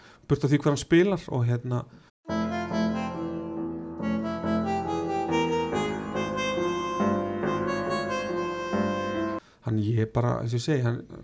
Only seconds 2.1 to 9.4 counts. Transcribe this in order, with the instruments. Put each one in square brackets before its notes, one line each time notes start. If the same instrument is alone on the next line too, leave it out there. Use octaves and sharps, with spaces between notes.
[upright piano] F1 [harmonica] E4
[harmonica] F4
[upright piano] F1 [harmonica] E4
[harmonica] C4
[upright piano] E3
E2
[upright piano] F1 [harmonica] C#4
[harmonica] E4
[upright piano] F1 [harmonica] E4
[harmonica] G4
[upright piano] E3 [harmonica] G#4
[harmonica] G4
[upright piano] E2 [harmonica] A#4
[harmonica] A#4
[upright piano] G#1 [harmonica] G#4
[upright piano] G#1 [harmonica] C5
[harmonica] C5
[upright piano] F3 [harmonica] C5
[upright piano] G2
[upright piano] G#1 [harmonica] C5
[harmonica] C#5
[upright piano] G#1 [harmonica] C#5
[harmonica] C5
[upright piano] F3 [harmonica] C5
[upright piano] G2
E4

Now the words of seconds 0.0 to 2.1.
burt af því hvað hann spilar. Og hérna,